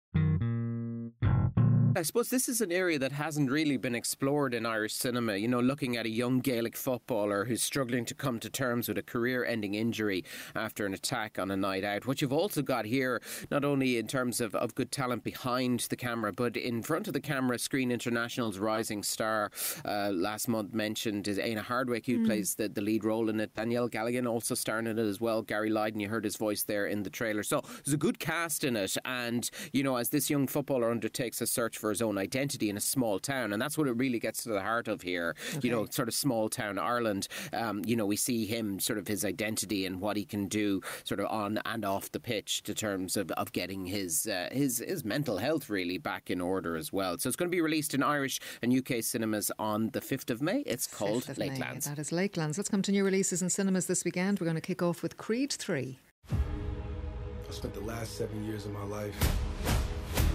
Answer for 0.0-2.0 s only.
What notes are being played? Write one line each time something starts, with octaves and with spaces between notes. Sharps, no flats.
F#2 D#3
A#2
F1 G#2 B2
A#2 D3 F3 F#3